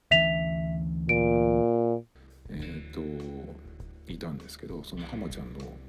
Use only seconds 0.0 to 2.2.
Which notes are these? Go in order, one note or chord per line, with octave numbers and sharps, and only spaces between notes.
D2 E3 C#4 E5 B6 F7
A#2 D7